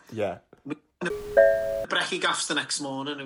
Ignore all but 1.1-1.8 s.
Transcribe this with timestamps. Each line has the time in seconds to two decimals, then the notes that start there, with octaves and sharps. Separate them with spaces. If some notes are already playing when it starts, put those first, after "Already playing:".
Already playing: G#4
1.37 C#5 E5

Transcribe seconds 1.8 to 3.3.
the Brecky Gaffs the next morning, and